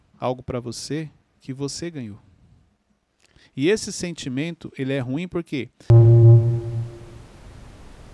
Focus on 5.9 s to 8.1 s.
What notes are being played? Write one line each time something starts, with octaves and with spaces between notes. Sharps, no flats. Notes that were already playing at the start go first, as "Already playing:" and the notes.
Already playing: A#2